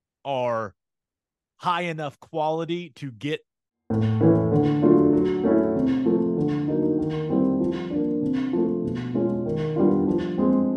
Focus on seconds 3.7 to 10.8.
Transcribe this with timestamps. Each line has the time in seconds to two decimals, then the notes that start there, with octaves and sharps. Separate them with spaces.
3.90 A2
4.21 E3 A3 C#4 E4
4.51 D3
4.82 F#3 A3 D4 F4
5.13 F#3
5.44 A3 C#4 E4
5.75 C3
6.06 F3 A3
6.37 D3
6.68 F#3 A#3 D#4
6.99 D#3
7.29 G3 C4 E4
7.60 F3
7.90 A#3 D4
8.22 C3
8.53 F3 A3
8.84 B2
9.14 G#3 C#4 F4
9.46 D#3
9.76 G3 B3 D4 F4
10.07 F3
10.38 G#3 C4